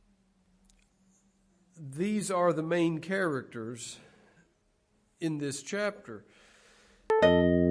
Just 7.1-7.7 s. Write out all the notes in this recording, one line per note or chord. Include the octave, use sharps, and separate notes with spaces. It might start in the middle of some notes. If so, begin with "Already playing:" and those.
Already playing: A4
F2 D#5